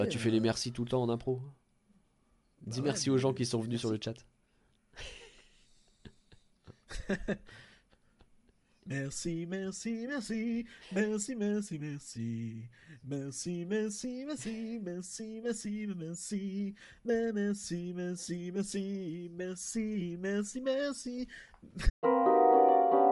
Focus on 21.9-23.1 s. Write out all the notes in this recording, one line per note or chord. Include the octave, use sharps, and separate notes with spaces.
A#3 C4 A#4 B4
D#4 F#4 G4
A#3 C#4 A#4 D5
D5 F5
B3 C#4 D4 G4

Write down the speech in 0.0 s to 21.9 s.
Bah, tu fais les merci tout le temps en impro. Dis bah merci aux gens qui sont venus sur le chat. Merci, merci, merci, merci, merci, merci, merci, merci, merci, merci, merci, merci, merci, merci, merci, merci, merci, merci.